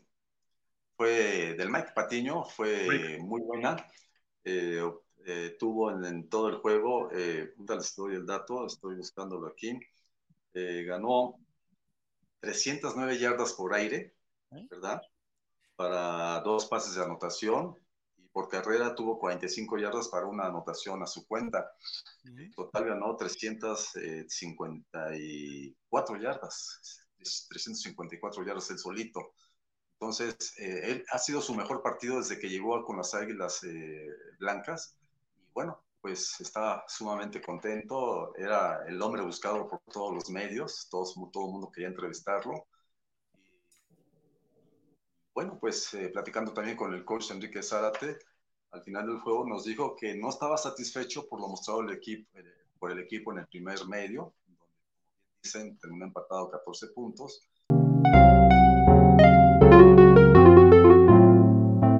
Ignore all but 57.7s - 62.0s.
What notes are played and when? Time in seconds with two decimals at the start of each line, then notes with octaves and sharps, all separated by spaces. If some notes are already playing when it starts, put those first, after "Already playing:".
Already playing: C3 D#3 A#3 C#4
58.05 F#5
58.13 C2 C3 F#3 C4 F5
58.50 F#5
58.87 D#2 C#3 F#3 C4
59.19 D#5
59.24 F5
59.61 C#2 C#3 F#3 C4 A4
59.72 F4
59.79 F#4
59.98 F#4
60.16 A#4
60.35 F#2 F3 C4 F#4
60.46 F4
60.57 F#4
60.72 A4
60.84 F4
60.90 F#4
61.08 A2 F#3 A3 C4 F4
61.82 A2 A3 C4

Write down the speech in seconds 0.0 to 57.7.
fue del Mike Patiño, fue muy buena. Eh, eh, tuvo en, todo el juego, eh, les doy el dato, estoy buscándolo aquí, ganó 309 yardas por aire, ¿verdad? Para dos pases de anotación, por carrera tuvo 45 yardas para una anotación a su cuenta. En total ganó 354 yardas, 354 yardas él solito. Entonces, eh, él ha sido su mejor partido desde que llegó con las Águilas eh, Blancas. Y bueno, pues está sumamente contento. Era el hombre buscado por todos los medios, todos, todo el mundo quería entrevistarlo bueno, pues eh, platicando también con el coach Enrique Zárate, al final del juego nos dijo que no estaba satisfecho por lo mostrado eh, por el equipo en el primer medio, donde, dicen, terminó empatado 14 puntos.